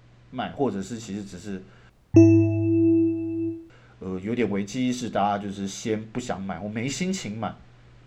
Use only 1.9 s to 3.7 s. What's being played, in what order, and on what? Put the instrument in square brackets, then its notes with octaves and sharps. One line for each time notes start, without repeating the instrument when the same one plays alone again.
[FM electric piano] G#2 E4